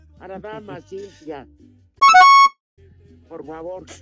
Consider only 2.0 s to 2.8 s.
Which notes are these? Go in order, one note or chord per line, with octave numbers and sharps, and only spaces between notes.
C#6
E6
F#5
C#6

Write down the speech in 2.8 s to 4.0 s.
por favor.